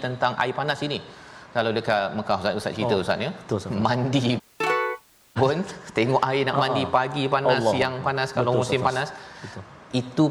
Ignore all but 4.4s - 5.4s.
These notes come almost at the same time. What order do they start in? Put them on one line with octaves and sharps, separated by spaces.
A4 F#4 F#5 B4